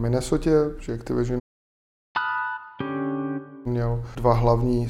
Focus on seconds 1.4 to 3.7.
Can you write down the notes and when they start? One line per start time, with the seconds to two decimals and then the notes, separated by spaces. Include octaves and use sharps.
2.16 A5 B5 D#6 F6 F#6
2.80 D3 C#4 G4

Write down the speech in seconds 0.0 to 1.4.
Minnesota, že Activision